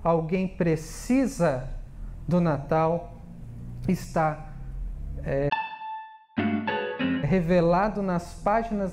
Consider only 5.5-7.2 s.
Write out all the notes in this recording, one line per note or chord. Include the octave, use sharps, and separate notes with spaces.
A5
G2 G#3 A3 D4 F#4 F5
F#4 G#4 B4 C#5 A5
F2 G#3 C4 C#4